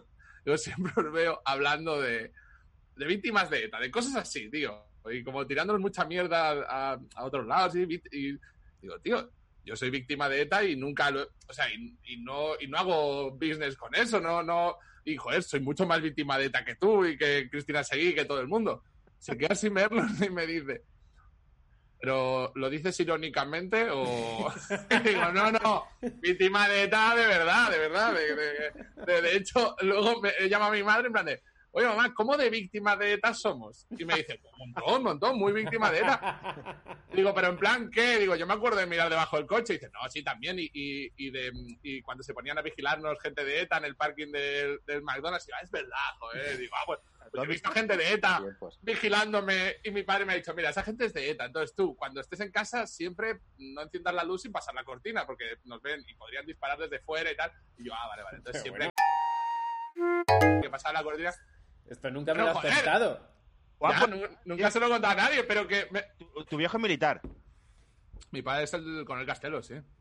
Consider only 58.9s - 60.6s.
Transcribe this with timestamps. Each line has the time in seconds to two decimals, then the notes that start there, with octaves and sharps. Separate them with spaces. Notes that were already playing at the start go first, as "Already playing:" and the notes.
58.98 G5 G#5 A#5 A6
59.97 F4
60.28 G2 A4 C#5 E5 F#5 G#5
60.41 D#4 B4 D5 G#5 G#6 C7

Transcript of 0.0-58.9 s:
Yo siempre os veo hablando de, de víctimas de ETA, de cosas así, tío. Y como tirándonos mucha mierda a, a otros lados. Y, digo, tío, yo soy víctima de ETA y nunca lo, o sea, y, no, y no hago business con eso, no, no, y joder, soy mucho más víctima de ETA que tú y que Cristina Seguí que todo el mundo. Se queda sin verlo y me dice, pero ¿lo dices irónicamente o...? digo, no, no, víctima de ETA de verdad, de verdad. De, de, de, hecho, luego me llama mi madre en plan de, oye mamá, ¿cómo de víctima de ETA somos? Y me dice, un montón, un montón, muy víctima de ETA. Digo, pero en plan, ¿qué? Digo, yo me acuerdo de mirar debajo del coche. Y dice, no, sí, también. Y, y, y, de, y cuando se ponían a vigilarnos gente de ETA en el parking del, del McDonald's, y, ah, es verdad, joder. Digo, ah, pues, pues he visto gente de ETA vigilándome y mi padre me ha dicho, mira, esa gente es de ETA. Entonces tú, cuando estés en casa, siempre no enciendas la luz sin pasar la cortina, porque nos ven y podrían disparar desde fuera y tal. Y yo, ah, vale, vale. Entonces siempre bueno.